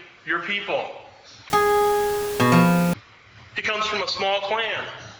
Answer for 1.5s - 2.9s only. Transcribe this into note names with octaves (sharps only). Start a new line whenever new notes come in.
G#4
B2
F3